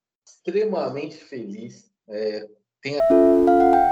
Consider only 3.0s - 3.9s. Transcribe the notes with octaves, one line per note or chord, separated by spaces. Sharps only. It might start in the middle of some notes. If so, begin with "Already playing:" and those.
Already playing: E5
C#4 F4 A4
F5
F#5
G5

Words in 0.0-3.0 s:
extremamente feliz. É, tem